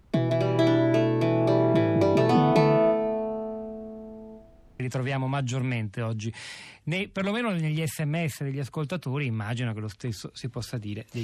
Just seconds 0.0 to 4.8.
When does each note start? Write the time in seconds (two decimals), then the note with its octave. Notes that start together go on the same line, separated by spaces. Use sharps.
0.14 B2 E3
0.31 E3
0.41 G3
0.59 E4
0.67 D4
0.94 A3
1.21 E3
1.47 G3
1.74 A2 E3
1.96 G2
2.01 G3
2.15 B2 A3
2.29 B3
2.35 D3
2.55 D3 A3